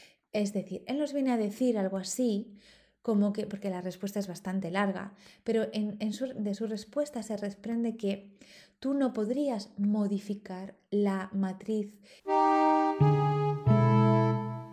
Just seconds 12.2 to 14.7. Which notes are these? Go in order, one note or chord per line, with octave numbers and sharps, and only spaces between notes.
D#4 G4
D3 G#4
B2 G#3 E4 A4